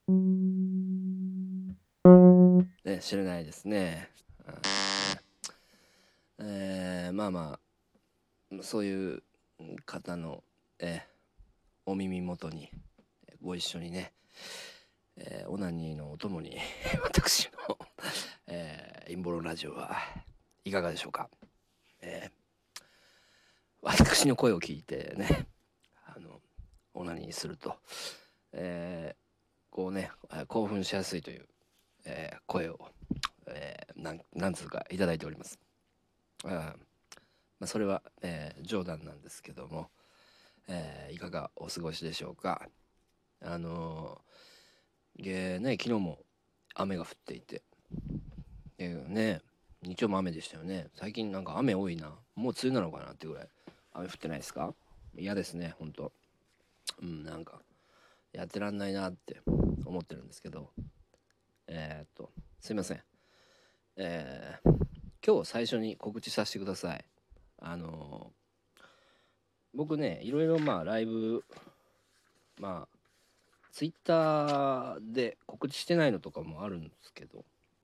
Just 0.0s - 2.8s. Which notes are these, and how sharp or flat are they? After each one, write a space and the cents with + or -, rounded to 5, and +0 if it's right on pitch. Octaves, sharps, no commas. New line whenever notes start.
F#3 +25
F#3 -40